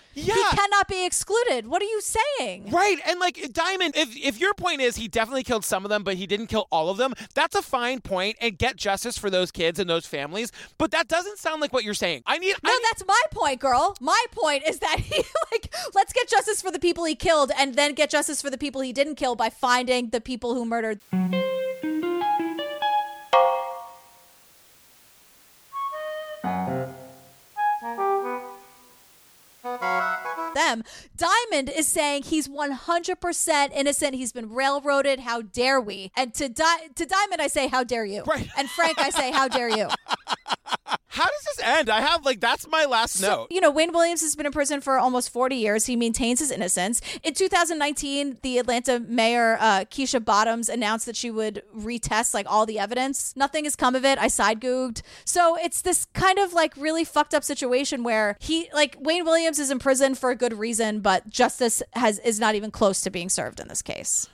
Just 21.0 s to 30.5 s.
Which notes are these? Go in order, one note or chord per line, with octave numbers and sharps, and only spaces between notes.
F#3
C5
D#4
F4
G#5
E4
D5
G#5
C5 F5 G5 A#5 C#6 D6
C#6
D#5
F#2 F#5 G#5
C3 F5
G#5
A#3
G4
B3
B3
F#3 F5 B5 C#6
E5 F#5
B4 G#5 C#6
E4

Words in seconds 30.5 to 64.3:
them. Diamond is saying he's 100% innocent. He's been railroaded. How dare we? And to Di- to Diamond I say how dare you? Right. And Frank I say how dare you? How does this end. I have like that's my last So, note. you know, Wayne Williams has been in prison for almost 40 years. He maintains his innocence. In 2019, the Atlanta mayor, uh, Keisha Bottoms, announced that she would retest like all the evidence. Nothing has come of it. I side googled. So it's this kind of like really fucked up situation where he, like, Wayne Williams is in prison for a good reason, but justice has is not even close to being served in this case.